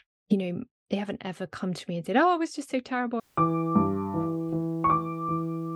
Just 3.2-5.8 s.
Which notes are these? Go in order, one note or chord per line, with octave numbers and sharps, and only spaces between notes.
E3 D6
G2
E3
E3
C#6
E3 D6
E3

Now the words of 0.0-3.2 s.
you know. They haven't ever come to me and said, "Oh, I was just so terrible.